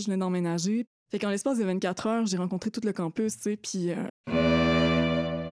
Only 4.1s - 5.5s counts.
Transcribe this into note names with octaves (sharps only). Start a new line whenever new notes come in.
E2 D5